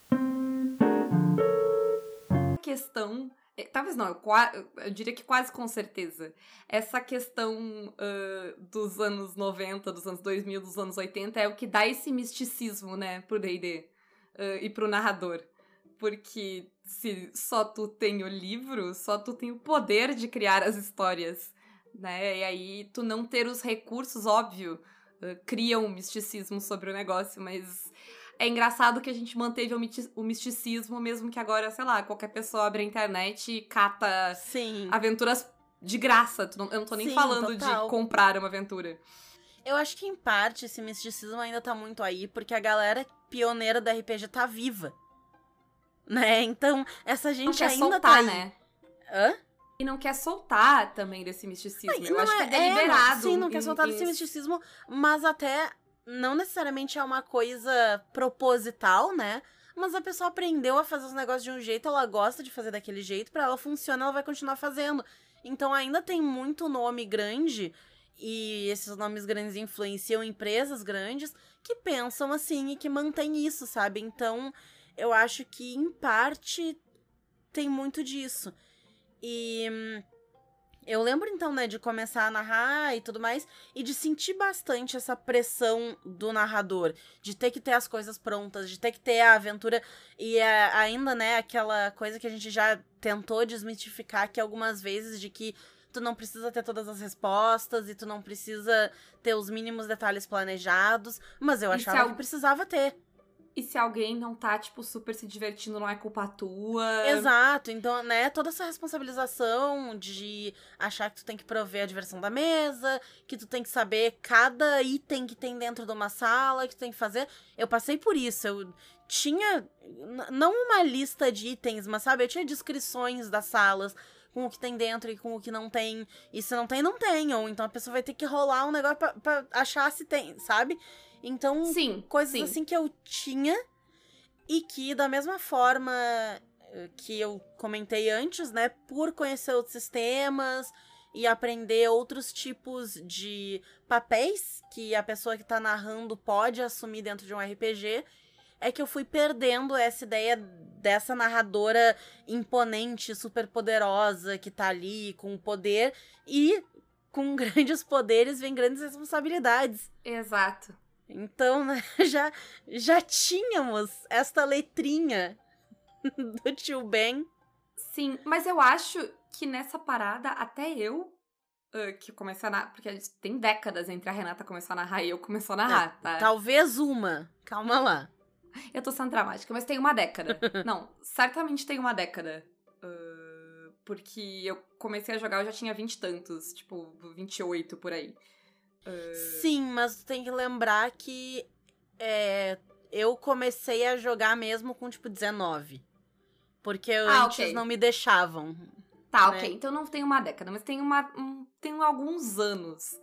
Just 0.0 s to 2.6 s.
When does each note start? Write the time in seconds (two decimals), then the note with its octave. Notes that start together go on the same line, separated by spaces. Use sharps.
0.12 C4
0.81 A3 C4 D4 F#4 G#4 A#4
1.11 D3 F3
1.38 A4 A#4 C#5
2.31 F#2 C#3 F4